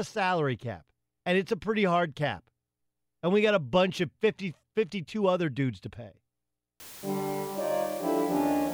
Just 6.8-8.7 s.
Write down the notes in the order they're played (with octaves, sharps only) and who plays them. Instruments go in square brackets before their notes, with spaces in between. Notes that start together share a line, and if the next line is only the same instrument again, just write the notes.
[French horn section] D3 G3
D#4 F4 C#5 D5
F3 G3 D4 E4 G4 A4
D#2 D#3 F3 C#4 D4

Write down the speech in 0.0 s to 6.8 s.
salary cap, and it's a pretty hard cap. And we got a bunch of 50, 52 other dudes to pay.